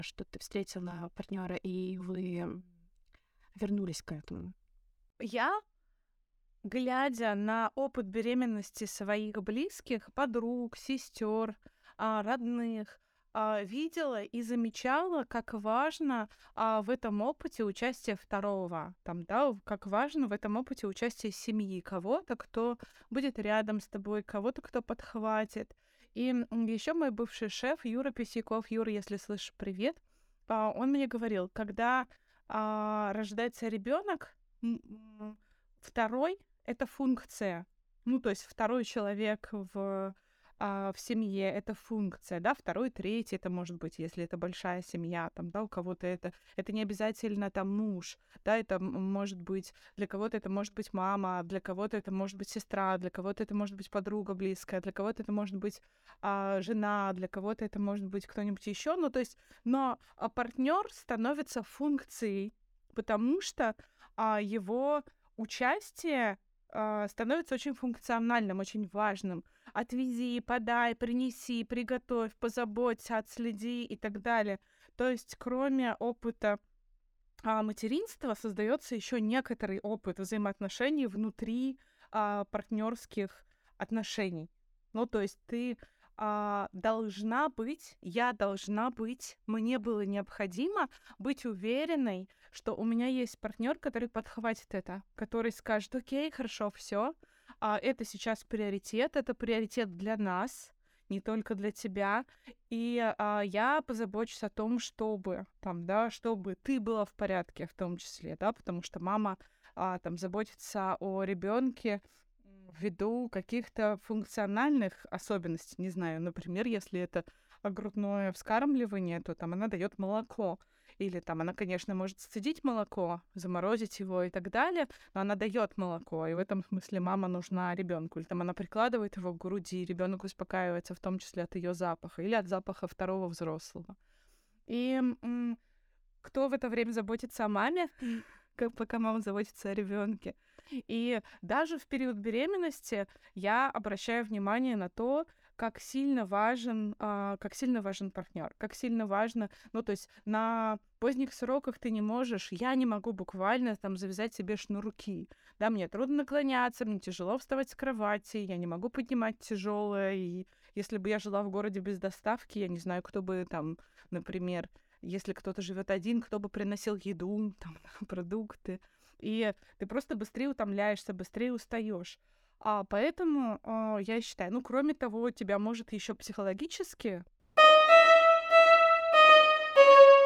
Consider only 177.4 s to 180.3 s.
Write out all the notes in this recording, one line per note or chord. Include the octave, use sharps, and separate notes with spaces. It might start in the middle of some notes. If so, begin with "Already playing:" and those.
D#5
E5
E5
D#5
C#5